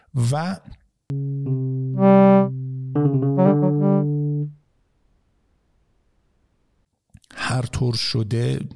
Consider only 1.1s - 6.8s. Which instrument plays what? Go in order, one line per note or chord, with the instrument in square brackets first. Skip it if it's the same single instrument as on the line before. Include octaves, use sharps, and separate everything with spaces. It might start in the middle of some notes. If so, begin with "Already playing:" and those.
Already playing: [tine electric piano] C#3
C3
[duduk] G3
[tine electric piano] D3
C#3
C3
C#3
[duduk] F#3
[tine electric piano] D3 [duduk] G3
[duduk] F#3
G3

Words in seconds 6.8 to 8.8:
هر طور شده